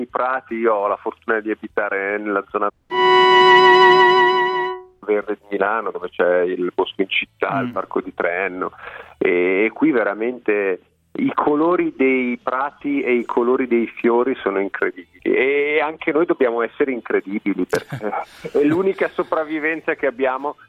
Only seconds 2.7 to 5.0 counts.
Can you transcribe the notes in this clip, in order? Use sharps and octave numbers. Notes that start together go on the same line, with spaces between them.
F#4 B5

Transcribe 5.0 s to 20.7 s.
verde di Milano, dove c'è il bosco in città, mm. il parco di Trenno, e, e qui veramente i colori dei prati e i colori dei fiori sono incredibili e anche noi dobbiamo essere incredibili perché è l'unica sopravvivenza che abbiamo